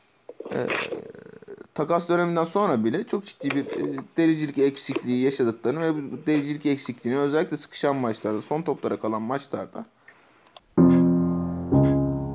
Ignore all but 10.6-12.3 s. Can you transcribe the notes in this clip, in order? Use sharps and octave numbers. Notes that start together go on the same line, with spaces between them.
F1 F2 F3
C#2 C#3 G#3